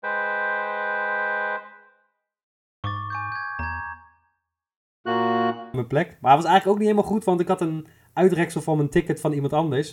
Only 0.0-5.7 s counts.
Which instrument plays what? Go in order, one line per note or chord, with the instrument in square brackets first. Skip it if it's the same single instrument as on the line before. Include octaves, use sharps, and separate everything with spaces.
[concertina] G#3 B4 C5 G5
[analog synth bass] G#2 [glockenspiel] C#6 D6 A6
[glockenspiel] G#5 C#6 G6
G6 G#6
[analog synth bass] E2 [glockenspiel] A#5 G#6
[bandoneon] A#2 A#3 F#4 F#6